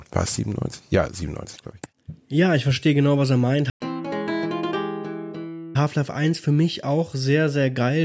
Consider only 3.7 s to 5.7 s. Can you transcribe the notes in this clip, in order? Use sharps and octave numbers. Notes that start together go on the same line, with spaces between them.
E3 C4
C#4
G#3
E4
E3
F4
F4
G#3 G4
E3
E3